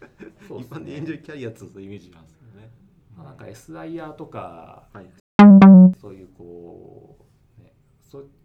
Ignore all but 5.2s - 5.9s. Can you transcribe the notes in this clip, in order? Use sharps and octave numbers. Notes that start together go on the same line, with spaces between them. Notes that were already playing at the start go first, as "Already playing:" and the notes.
G#3
G3
G3
F#3